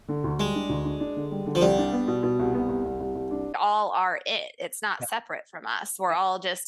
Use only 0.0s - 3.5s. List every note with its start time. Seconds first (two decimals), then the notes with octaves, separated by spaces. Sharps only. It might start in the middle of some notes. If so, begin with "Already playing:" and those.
0.08 D3
0.24 D2
0.39 G3 G#3
0.55 D4
0.69 D2
0.84 D4
1.00 D4
1.16 D3
1.31 G3
1.46 D3
1.55 F3
1.61 C2 G3
1.78 D4
1.93 B3
2.07 B2
2.23 B2
2.39 C2
2.54 B3
2.69 C2
2.85 C2
3.00 C2
3.15 C2
3.31 D4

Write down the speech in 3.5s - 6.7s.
all are it. It's not yeah. separate from us. We're all just